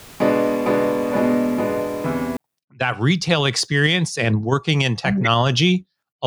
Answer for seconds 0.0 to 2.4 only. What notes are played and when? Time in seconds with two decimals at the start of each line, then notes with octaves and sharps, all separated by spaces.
0.20 B2 G#3 B3 D4
0.66 B2 G#3 B3 D4
1.12 B2 G#3 B3 D4
1.58 B2 G#3 B3 D4
2.04 E2 C3 E3